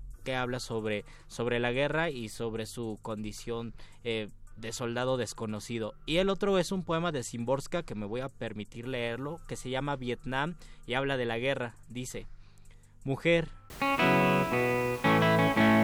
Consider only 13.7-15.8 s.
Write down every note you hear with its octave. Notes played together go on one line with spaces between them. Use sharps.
C#4
C#3 F#3 B3 E4
B2 B3
A2 E3 A3 C#4
E4
C#4
A2 A3 C#4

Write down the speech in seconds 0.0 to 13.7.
que habla sobre, sobre la guerra y sobre su condición eh, de soldado desconocido. Y el otro es un poema de Simborska que me voy a permitir leerlo, que se llama Vietnam y habla de la guerra. Dice, Mujer,